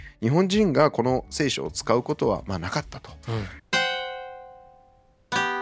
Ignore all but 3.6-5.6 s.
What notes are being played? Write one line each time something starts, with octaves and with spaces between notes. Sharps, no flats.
C5 F#5 G5
B3 G4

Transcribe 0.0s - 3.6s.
日本人がこの聖書を使うことは、まあなかったとうんうん